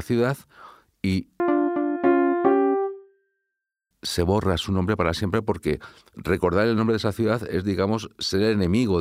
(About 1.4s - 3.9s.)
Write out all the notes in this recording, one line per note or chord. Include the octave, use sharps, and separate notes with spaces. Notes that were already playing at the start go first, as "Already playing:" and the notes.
Already playing: F4
D4
D4
C#4 F4
C#4 G4